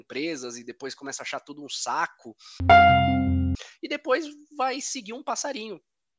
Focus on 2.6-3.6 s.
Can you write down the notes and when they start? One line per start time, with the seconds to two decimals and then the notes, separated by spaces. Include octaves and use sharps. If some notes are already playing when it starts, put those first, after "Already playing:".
Already playing: F2 C4
2.69 G3 F5
2.89 C3
3.08 C4
3.27 F2